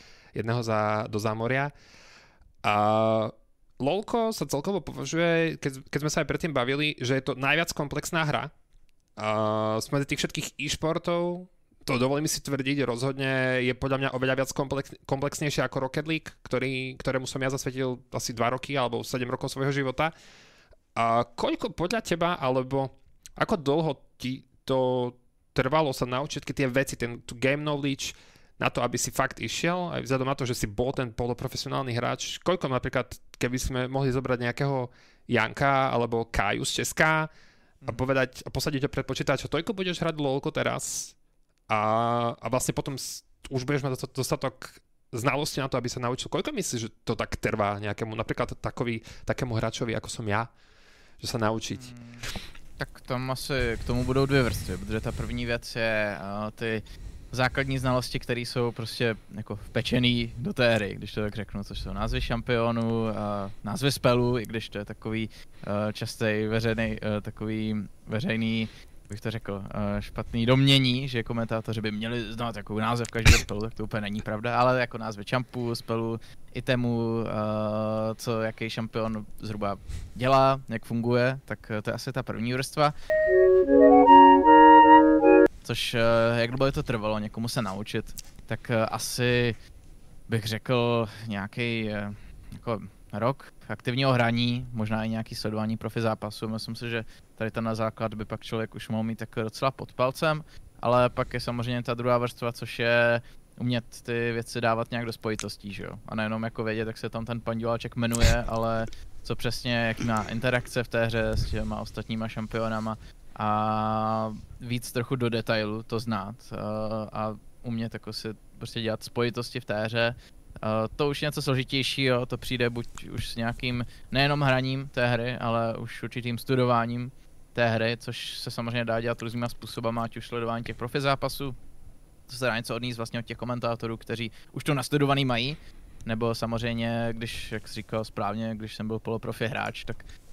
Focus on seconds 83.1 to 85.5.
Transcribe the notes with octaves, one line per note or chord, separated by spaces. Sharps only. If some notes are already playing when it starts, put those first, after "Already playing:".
Already playing: D#5
F#4 C#5
C#4 G#4 B4 C#5
D#5
F#5
C#4 F#4 C#5 A#5
D#4 A#4 C#5 A#5
D#4 A#4 C#5
D#4 F#4 A#4 C#5 G#5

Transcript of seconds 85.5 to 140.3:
což jak dlouho to trvalo někomu se naučit, tak eh, asi bych řekl nějaký eh, jako rok aktivního hraní, možná i nějaký sledování profi zápasu. Myslím si, že tady ten na základ by pak člověk už mohl mít tak docela pod palcem, ale pak je samozřejmě ta druhá vrstva, což je umět ty věci dávat nějak do spojitostí, že jo? A nejenom jako vědět, jak se tam ten pandiváček jmenuje, ale co přesně, jaký má interakce v té hře s těma ostatníma šampionama a víc trochu do detailu to znát a, a umět jako si prostě dělat spojitosti v té hře. Uh, to už je něco složitějšího, to přijde buď už s nějakým nejenom hraním té hry, ale už určitým studováním té hry, což se samozřejmě dá dělat různýma způsobama, ať už sledování těch profi zápasů, to se dá něco odníst vlastně od těch komentátorů, kteří už to nastudovaný mají, nebo samozřejmě, když, jak jsi říkal správně, když jsem byl poloprofi hráč, tak